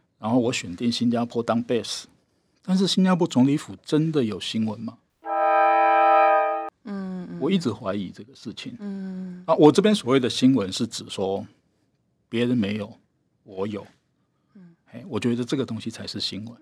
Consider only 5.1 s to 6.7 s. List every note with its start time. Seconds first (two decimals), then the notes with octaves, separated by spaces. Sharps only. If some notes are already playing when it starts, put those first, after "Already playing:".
5.25 E4 A4 D#5 G5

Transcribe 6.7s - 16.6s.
嗯，嗯，我一直怀疑这个事情。嗯，啊，我这边所谓的新闻是指说别人没有，我有。嗯，哎，我觉得这个东西才是新闻。